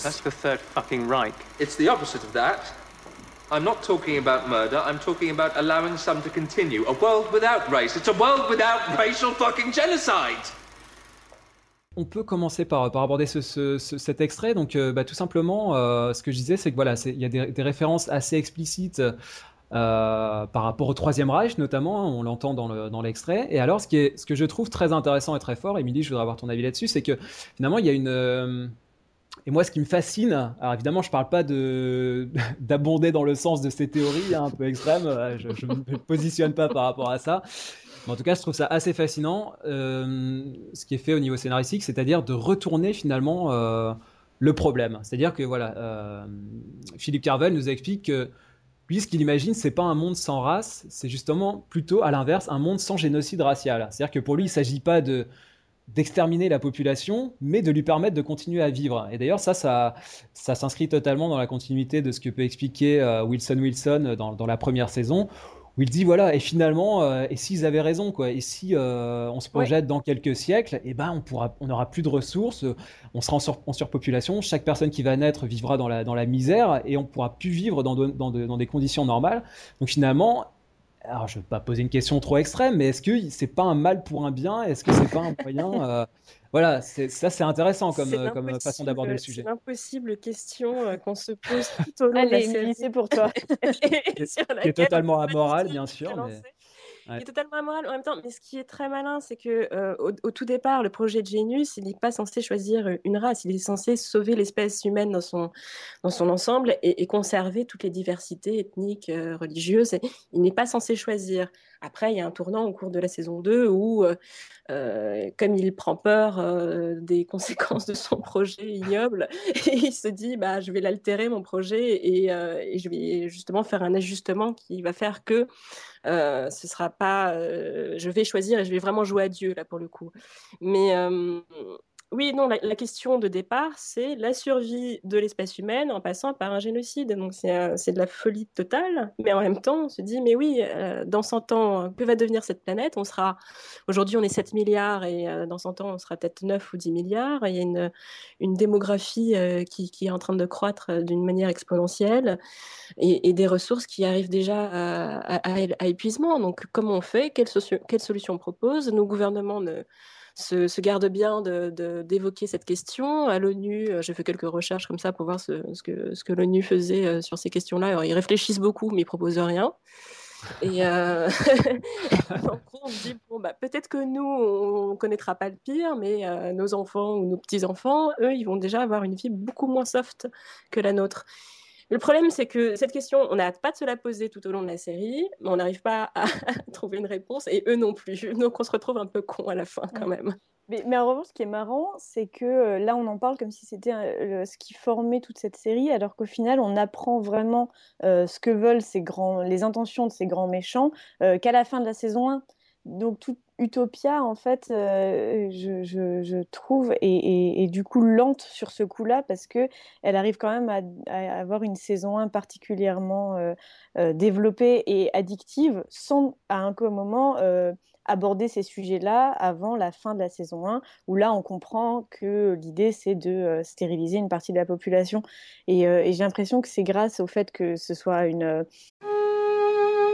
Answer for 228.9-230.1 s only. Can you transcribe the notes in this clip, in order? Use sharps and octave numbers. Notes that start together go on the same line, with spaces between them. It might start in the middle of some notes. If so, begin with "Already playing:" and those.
G#4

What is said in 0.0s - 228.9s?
That's the third fucking Reich. It's the opposite of that. I'm not talking about murder, I'm talking about allowing some to continue. A world without race. It's a world without racial fucking genocide! On peut commencer par, aborder ce, ce, ce, cet extrait. Donc, euh, bah, tout simplement, euh, ce que je disais, c'est que voilà, il y a des, références assez explicites euh, par rapport au Troisième Reich, notamment. Hein, on l'entend dans l'extrait. Le, et alors, ce, que je trouve très intéressant et très fort, Émilie, je voudrais avoir ton avis là-dessus, c'est que finalement, il y a une et moi, ce qui me fascine, alors évidemment, je parle pas de d'abonder dans le sens de ces théories hein, un peu extrêmes. Je, je me positionne pas par rapport à ça. En tout cas, je trouve ça assez fascinant, euh, ce qui est fait au niveau scénaristique, c'est-à-dire de retourner finalement euh, le problème. C'est-à-dire que voilà, euh, Philippe Carvel nous explique que lui, ce qu'il imagine, c'est pas un monde sans race, c'est justement plutôt à l'inverse un monde sans génocide racial. C'est-à-dire que pour lui, il s'agit pas de d'exterminer la population, mais de lui permettre de continuer à vivre. Et d'ailleurs, ça, ça, s'inscrit totalement dans la continuité de ce que peut expliquer Wilson Wilson dans la première saison, où il dit voilà et finalement euh, et s'ils avaient raison quoi et si euh, on se projette ouais. dans quelques siècles et eh ben on pourra on n'aura plus de ressources on sera en, sur, en, surpopulation chaque personne qui va naître vivra dans la dans la misère et on pourra plus vivre dans de, dans, de, dans des conditions normales donc finalement alors je vais pas poser une question trop extrême, mais est-ce que c'est pas un mal pour un bien? Est-ce que c'est pas un moyen euh, Voilà, ça c'est intéressant comme, euh, comme façon d'aborder le sujet. C'est l'impossible question euh, qu'on se pose tout au long Allez, de la série. c'est pour toi. qui est totalement amoral, bien sûr. Mais... Ouais. qui est totalement amoral en même temps. Mais ce qui est très malin, c'est que euh, au, au, tout départ, le projet de Genius, il n'est pas censé choisir une race. Il est censé sauver l'espèce humaine dans son dans son ensemble et, et conserver toutes les diversités ethniques, euh, religieuses. Et il n'est pas censé choisir. Après, il y a un tournant au cours de la saison 2 où, euh, comme il prend peur euh, des conséquences de son projet ignoble, il se dit, bah, je vais l'altérer mon projet et, euh, et, je vais justement faire un ajustement qui va faire que euh, ce sera pas, je vais choisir et je vais vraiment jouer à Dieu là pour le coup. Mais oui, non, la, question de départ, c'est la survie de l'espèce humaine en passant par un génocide. Donc c'est de la folie totale, mais en même temps, on se dit, mais oui, euh, dans 100 ans, que va devenir cette planète? On sera, aujourd'hui on est 7 milliards et euh, dans 100 ans on sera peut-être 9 ou 10 milliards. Il y a une, une démographie euh, qui, qui, est en train de croître d'une manière exponentielle et, des ressources qui arrivent déjà à, épuisement. Donc comment on fait? Quelle, quelle solution on propose? Nos gouvernements ne se, se garde bien d'évoquer cette question. À l'ONU, euh, j'ai fait quelques recherches comme ça pour voir ce, que, l'ONU faisait euh, sur ces questions-là. Ils réfléchissent beaucoup, mais ils proposent rien. Et euh... en gros, on me dit bon bah peut-être que nous on connaîtra pas le pire, mais nos enfants ou nos petits enfants, eux, ils vont déjà avoir une vie beaucoup moins soft que la nôtre. Le problème, c'est que cette question, on n'arrête pas de se la poser tout au long de la série, mais on n'arrive pas à trouver une réponse, et eux non plus. Donc on se retrouve un peu con à la fin quand même. Mais, mais en revanche, ce qui est marrant, c'est que euh, là, on en parle comme si c'était euh, ce qui formait toute cette série, alors qu'au final, on apprend vraiment euh, ce que veulent ces grands, les intentions de ces grands méchants qu'à la fin de la saison 1. Donc tout, Utopia, en fait, euh, je, trouve, et, du coup lente sur ce coup-là, parce que elle arrive quand même à, avoir une saison 1 particulièrement euh, euh, développée et addictive, sans à un moment aborder ces sujets-là avant la fin de la saison 1, où là on comprend que l'idée c'est de euh, stériliser une partie de la population. Et, euh, et j'ai l'impression que c'est grâce au fait que ce soit une,